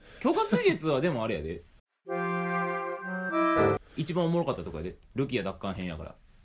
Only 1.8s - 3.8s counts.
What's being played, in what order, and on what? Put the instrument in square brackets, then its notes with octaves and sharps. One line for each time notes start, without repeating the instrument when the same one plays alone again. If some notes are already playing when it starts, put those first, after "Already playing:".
[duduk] F3 [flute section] F4 G4 C5
[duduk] F#3 [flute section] G6
[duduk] E4 [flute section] D#5 D6 E6
[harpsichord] D#2 G#2 D3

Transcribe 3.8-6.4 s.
一番おもろかったとこやで。ルキア奪還編やから。